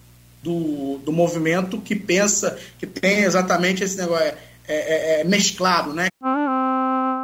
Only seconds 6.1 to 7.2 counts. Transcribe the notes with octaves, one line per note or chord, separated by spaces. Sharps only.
C4
D4
C4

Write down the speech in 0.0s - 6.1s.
do, do movimento que pensa, que tem exatamente esse negócio é, é, é, mesclado, né?